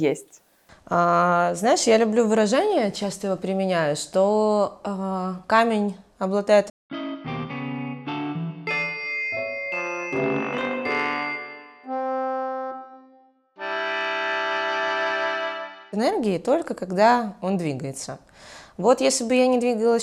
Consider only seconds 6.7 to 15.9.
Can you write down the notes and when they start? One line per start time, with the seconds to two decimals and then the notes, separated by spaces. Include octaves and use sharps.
6.91 C#4 E4 D#5
7.25 D#2 B2 A#3 C4 G4
7.50 C#3 B3 C#4
8.07 D3 D4 F#4 A4 F5 A5
8.35 E3
8.67 A4 D5 C7 D#7
9.32 C#5 E5
9.72 F3 E7
10.12 G1 D2 C#3 G4 B4 E5
10.54 B3 C5
10.85 D3 F#4 G#4 A4 C7
11.86 C4
13.59 G3 D4 E4